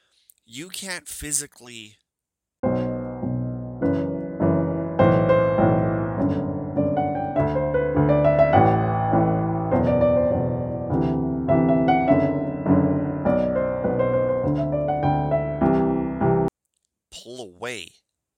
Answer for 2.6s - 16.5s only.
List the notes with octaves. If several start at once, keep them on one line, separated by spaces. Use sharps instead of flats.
B1 B2 C5
B1 B2
F#1 F#2 E3 B4
F#1 F#2 E3
B1 A2 E3 C5
C5
B1 A2 E3
G1 F#2 D3
G1 F#2 D3 D5
F#5
G5
D2 D3 E5
C5
B4
D2 D3
D5
E5
E5
A1 A2 E3 F#5
A1 A2 E3
F#1 E2 B2 C5
D5
D5
C5
F#1 E2 B2 D5
D2 C3 E3
D2 C3 E3 E5
E5
F#5
F#1 F#2 D3 E5
F#1 F#2 D3
B1 B2 D5
C5
B1 B2 B4
C5
C5
C5
D2 D3 C5
E5
D5
F#5
D2 D3 G5
E5
C2 C3 E3
C2 C3 E3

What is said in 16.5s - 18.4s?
pull away